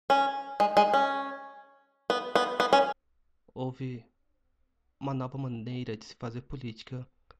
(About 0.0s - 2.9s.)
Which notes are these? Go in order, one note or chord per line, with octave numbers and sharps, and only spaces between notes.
C#4
G#3
G#3
C#4
B3
B3
B3
C#4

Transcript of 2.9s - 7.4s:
houve uma nova maneira de se fazer política